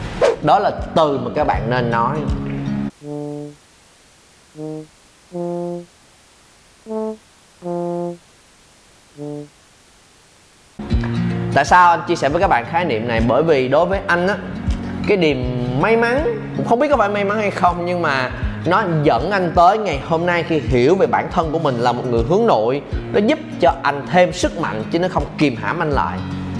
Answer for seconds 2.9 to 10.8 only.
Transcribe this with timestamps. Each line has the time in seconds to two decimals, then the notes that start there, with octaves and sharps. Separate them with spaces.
3.03 D3
4.57 D#3
5.34 F3
6.88 A3
7.64 F3
9.18 D3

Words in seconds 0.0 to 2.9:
Đó là từ mà các bạn nên nói